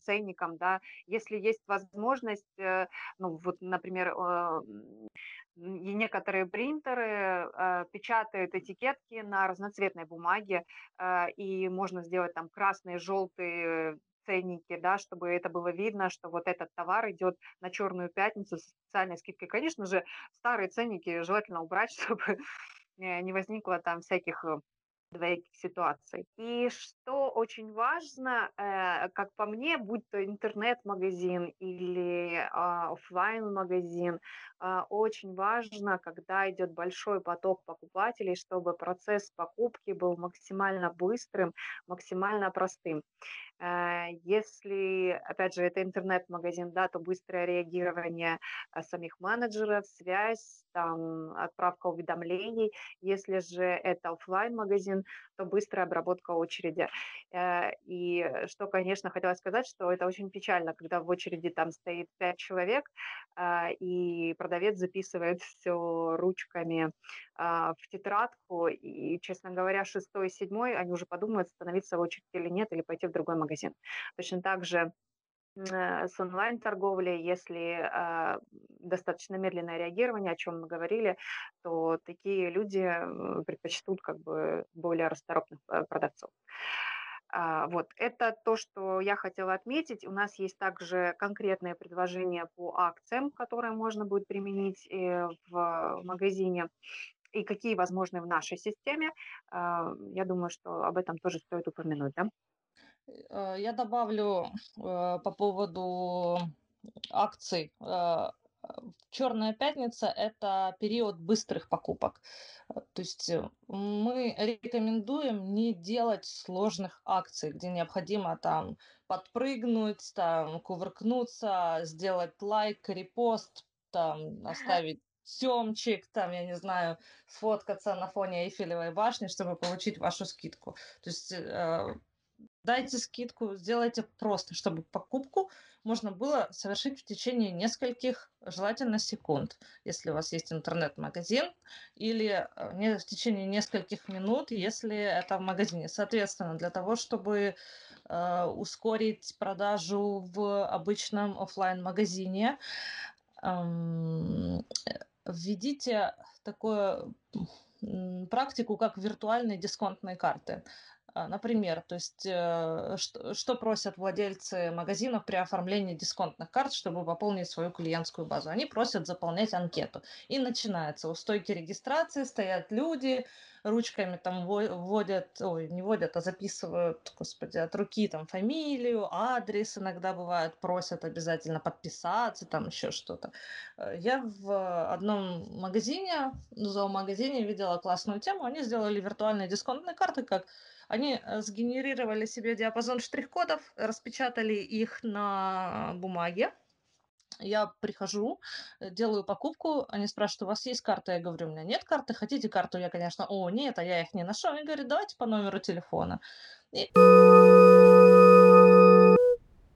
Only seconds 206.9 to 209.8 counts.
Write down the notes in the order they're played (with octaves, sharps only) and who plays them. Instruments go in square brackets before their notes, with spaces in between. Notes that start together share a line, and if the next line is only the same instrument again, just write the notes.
[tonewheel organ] F#3 A4 D#6 [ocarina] B4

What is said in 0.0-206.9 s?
ценником, да, если есть возможность, э, ну вот, например, э, некоторые принтеры печатают этикетки на разноцветной бумаге, и можно сделать там красные, желтые ценники, да, чтобы это было видно, что вот этот товар идет на черную пятницу с специальной скидкой. Конечно же, старые ценники желательно убрать, чтобы не возникло там всяких двояких ситуаций. И что очень важно, э, как по мне, будь то интернет-магазин или а, офлайн-магазин, а, очень важно, когда идет большой поток покупателей, чтобы процесс покупки был максимально быстрым, максимально простым. Э, если, опять же, это интернет-магазин, да, то быстрое реагирование э, самих менеджеров, связь, там, отправка уведомлений. Если же это офлайн магазин то быстрая обработка очереди. Э, и что, конечно, хотела сказать, что это очень печально, когда в очереди там стоит пять человек, и продавец записывает все ручками в тетрадку, и, честно говоря, шестой, седьмой, они уже подумают, становиться в очередь или нет, или пойти в другой магазин. Точно так же э, с онлайн-торговлей, если э, достаточно медленное реагирование, о чем мы говорили, то такие люди э, предпочтут как бы более расторопных э, продавцов. А, вот, это то, что я хотела отметить. У нас есть также конкретные предложения по акциям, которые можно будет применить в магазине и какие возможны в нашей системе. А, я думаю, что об этом тоже стоит упомянуть. Да? Э, я добавлю э, по поводу акций. Э, Черная пятница– это период быстрых покупок. То есть мы рекомендуем не делать сложных акций, где необходимо там подпрыгнуть, там кувыркнуться, сделать лайк, репост, там оставить съемчик, там, я не знаю, сфоткаться на фоне Эйфелевой башни, чтобы получить вашу скидку. То есть дайте скидку, сделайте просто, чтобы покупку можно было совершить в течение нескольких, желательно секунд, если у вас есть интернет-магазин, или э, в течение нескольких минут, если это в магазине. Соответственно, для того, чтобы э, ускорить продажу в обычном офлайн магазине эм, введите такую практику, как виртуальные дисконтные карты. А, например, то есть э, что, что просят владельцы магазинов при оформлении дисконтных карт, чтобы пополнить свою клиентскую базу? Они просят заполнять анкету. И начинается у стойки регистрации, стоят люди, ручками там вводят, ой, не вводят, а записывают, господи, от руки там фамилию, адрес иногда бывает, просят обязательно подписаться, там еще что-то. Э, я в одном магазине, зоомагазине видела классную тему, они сделали виртуальные дисконтные карты, как они э, сгенерировали себе диапазон штрих-кодов, распечатали их на бумаге. Я прихожу, э, делаю покупку, они спрашивают, у вас есть карта? Я говорю, у меня нет карты, хотите карту? Я, конечно, о, нет, а я их не нашел. Они говорят, давайте по номеру телефона. И,